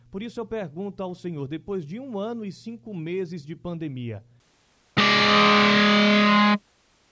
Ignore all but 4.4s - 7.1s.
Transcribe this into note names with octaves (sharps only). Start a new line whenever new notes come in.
G#3 D5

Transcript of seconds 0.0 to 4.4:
Por isso eu pergunto ao senhor, depois de um ano e cinco meses de pandemia,